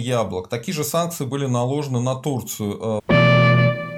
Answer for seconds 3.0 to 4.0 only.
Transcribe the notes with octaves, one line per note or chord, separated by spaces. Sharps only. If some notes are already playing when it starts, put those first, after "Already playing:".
B2 E3 A3 D5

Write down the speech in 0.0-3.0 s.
и яблок. Такие же санкции были наложены на Турцию. Э,